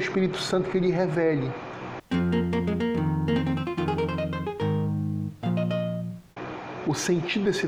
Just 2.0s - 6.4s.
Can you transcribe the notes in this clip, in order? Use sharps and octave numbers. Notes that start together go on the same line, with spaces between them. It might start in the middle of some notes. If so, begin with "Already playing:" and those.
F2 F3 C4
A#3
A#3
G#3
A#3
F2 D#3
A#3
C4
C4
C4
F4
F2 D#3 F4
G#4
A#4
C5
D#5
C5
G#4
G#2 D#3 A#4
A#2 F3 F5
D#5
D#5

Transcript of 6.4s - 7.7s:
o sentido desse